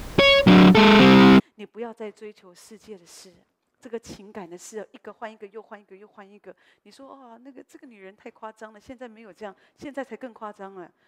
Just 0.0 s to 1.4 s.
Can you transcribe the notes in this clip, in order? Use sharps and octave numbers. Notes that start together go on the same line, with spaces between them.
C#5
F#3 D4
G#3 A4
G3 C4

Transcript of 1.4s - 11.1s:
：“你不要再追求世界的事，这个情感的事，一个换一个，又换一个，又换一个。你说哦，那个这个女人太夸张了，现在没有这样，现在才更夸张了。